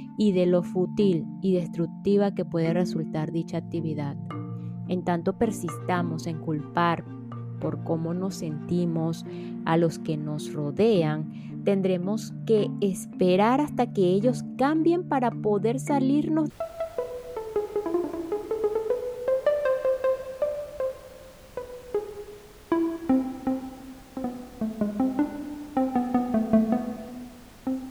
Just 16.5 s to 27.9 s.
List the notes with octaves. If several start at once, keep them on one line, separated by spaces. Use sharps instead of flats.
E5
E5
B4
A4
G#4
G#4
E4
F4
D4
E4
G#4
A4
G#4
A4
B4
C5
D5
C5
C5
C5
D5
C5
B4
G#4
E4
C4
C4
C4
B3
A3
G#3
C4
D4
C4
B3
B3
A3
A3
B3
C4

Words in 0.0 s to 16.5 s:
y de lo fútil y destructiva que puede resultar dicha actividad. En tanto persistamos en culpar por cómo nos sentimos a los que nos rodean, tendremos que esperar hasta que ellos cambien para poder salirnos